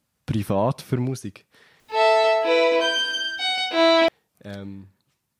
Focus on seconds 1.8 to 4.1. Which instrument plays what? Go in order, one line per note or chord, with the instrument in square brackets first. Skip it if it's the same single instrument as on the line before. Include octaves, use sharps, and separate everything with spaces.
[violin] A4 E5
E4 B4
G6
F#5
E4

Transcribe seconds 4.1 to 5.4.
Ähm,